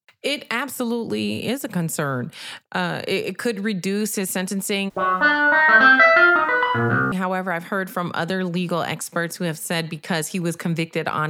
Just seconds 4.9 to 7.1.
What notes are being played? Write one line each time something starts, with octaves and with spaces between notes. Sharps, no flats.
F#3
D4
D#4
A3
C4
E5
F4
D#4
B4
B5
A#2
C2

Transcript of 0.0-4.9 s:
It absolutely is a concern. Uh, it, it, could reduce his sentencing.